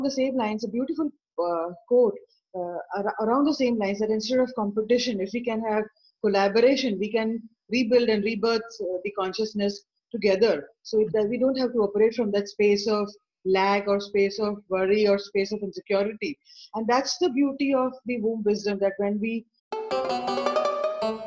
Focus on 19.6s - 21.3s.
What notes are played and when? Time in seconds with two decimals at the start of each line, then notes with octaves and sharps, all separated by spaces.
19.72 A4
19.91 C4 G4
20.05 F4
20.09 B3 F#4
20.28 B3 G4
20.37 C#5
20.46 D5
20.56 D#5
20.65 D5
20.84 D#5
21.02 A3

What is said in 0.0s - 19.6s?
the same lines a beautiful uh, quote uh, around the same lines that instead of competition, if we can have collaboration, we can rebuild and rebirth uh, the consciousness together. So that we don't have to operate from that space of lack or space of worry or space of insecurity. And that's the beauty of the womb wisdom that when we